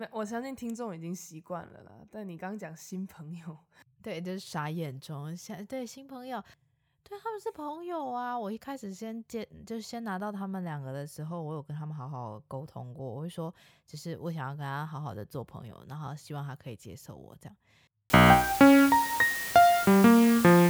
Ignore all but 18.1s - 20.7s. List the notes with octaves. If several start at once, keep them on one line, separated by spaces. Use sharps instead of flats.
B1
G5
C#4
A#5
A#6
F5
G3
A#3
F3